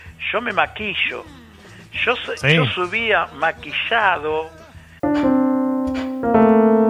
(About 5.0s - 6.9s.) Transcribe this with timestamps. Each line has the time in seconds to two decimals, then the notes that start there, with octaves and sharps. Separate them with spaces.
5.03 D4
5.23 C4
6.23 A#3
6.34 A3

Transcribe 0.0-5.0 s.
yo me maquillo, yo, yo subía maquillado,